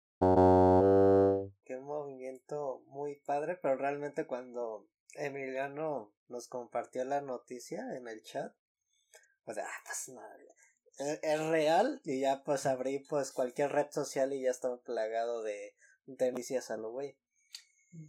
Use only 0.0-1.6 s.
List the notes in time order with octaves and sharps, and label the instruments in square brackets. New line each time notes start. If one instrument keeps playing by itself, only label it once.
[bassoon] F#2
F#2
G2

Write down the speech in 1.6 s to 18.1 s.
que un movimiento muy padre, pero realmente cuando Emiliano nos compartió la noticia en el chat, pues, ah, pues no, es, es real y ya pues abrí pues cualquier red social y ya estaba plagado de, de noticias a lo güey.